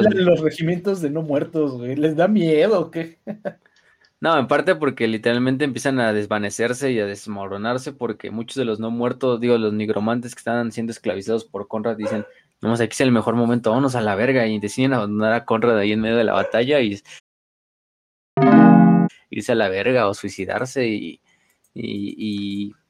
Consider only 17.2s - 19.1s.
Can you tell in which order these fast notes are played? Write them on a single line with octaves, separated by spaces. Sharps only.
D3 C4 A3 D#4 F3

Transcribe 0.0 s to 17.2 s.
los regimientos de no muertos, güey? ¿Les da miedo o qué? No, en parte porque literalmente empiezan a desvanecerse y a desmoronarse porque muchos de los no muertos, digo, los nigromantes que estaban siendo esclavizados por Conrad dicen, vamos, aquí es el mejor momento, vámonos a la verga y deciden abandonar a Conrad ahí en medio de la batalla y